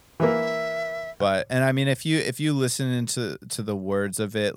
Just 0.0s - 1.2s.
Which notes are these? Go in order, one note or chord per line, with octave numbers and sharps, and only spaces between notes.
E3 A#3 E5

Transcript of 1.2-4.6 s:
But and I mean if you if you listen into to the words of it,